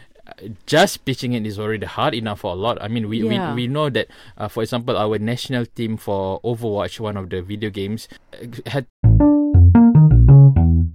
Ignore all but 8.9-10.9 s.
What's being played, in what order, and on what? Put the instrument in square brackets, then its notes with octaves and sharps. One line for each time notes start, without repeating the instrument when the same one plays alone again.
[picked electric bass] A1
D4
F2
A#3
D#3
A#1
C#3
E2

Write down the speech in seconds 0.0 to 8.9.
uh, Just pitching it is already hard enough for a lot. I mean, we Yeah. we, we know that, uh, for example, our national team for Overwatch, one of the video games, uh, had